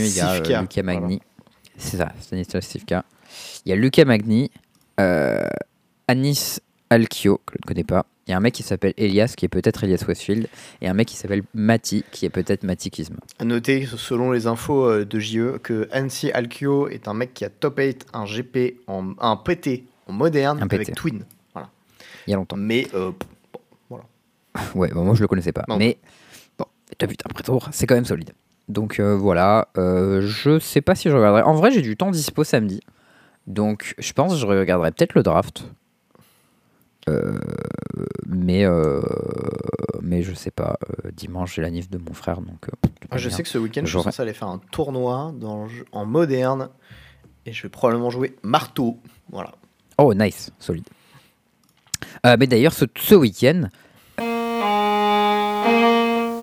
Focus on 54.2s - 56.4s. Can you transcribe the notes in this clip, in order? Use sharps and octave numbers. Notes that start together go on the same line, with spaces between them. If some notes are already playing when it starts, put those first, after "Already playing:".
Already playing: A#3
G#3
A#3